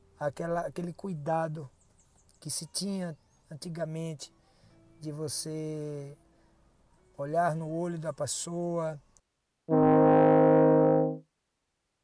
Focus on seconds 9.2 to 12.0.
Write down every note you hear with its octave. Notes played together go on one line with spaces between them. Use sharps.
D#3 C4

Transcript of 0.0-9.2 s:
aquela, aquele cuidado que se tinha antigamente de você olhar no olho da pessoa,